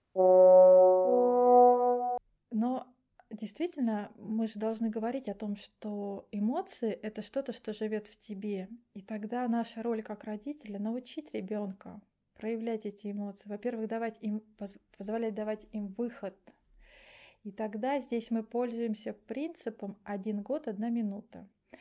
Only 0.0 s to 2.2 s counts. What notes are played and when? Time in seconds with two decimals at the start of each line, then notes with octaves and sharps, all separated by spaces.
0.17 F#3
1.07 B3